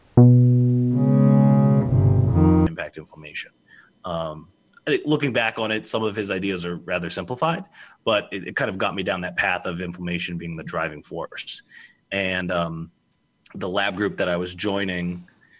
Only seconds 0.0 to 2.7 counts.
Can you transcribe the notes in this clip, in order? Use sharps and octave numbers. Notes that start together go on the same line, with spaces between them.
B2
C#3 G#3
G1 C3
F2 D#3